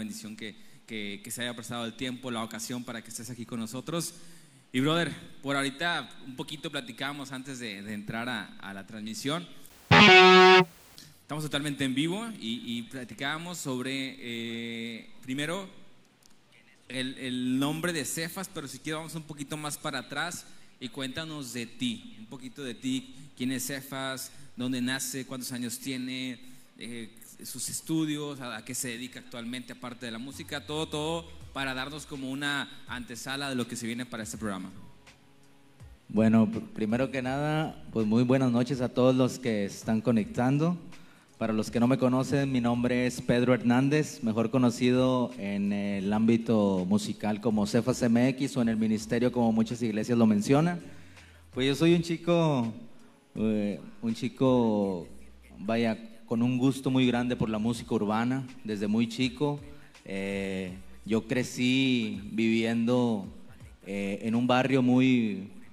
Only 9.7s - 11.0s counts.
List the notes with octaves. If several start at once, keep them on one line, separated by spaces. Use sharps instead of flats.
E2
G#3
F#3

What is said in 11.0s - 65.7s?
Estamos totalmente en vivo y, platicábamos sobre, eh, primero, el, nombre de Cefas, pero si quieres vamos un poquito más para atrás y cuéntanos de ti, un poquito de ti, quién es Cefas, dónde nace, cuántos años tiene, eh, sus estudios, a qué se dedica actualmente aparte de la música, todo, todo para darnos como una antesala de lo que se viene para este programa. Bueno, pr- primero que nada, pues muy buenas noches a todos los que están conectando. Para los que no me conocen, mi nombre es Pedro Hernández, mejor conocido en el ámbito musical como Cefas MX o en el ministerio como muchas iglesias lo mencionan. Pues yo soy un chico, eh, un chico, vaya, con un gusto muy grande por la música urbana desde muy chico. Eh, yo crecí viviendo eh, en un barrio muy,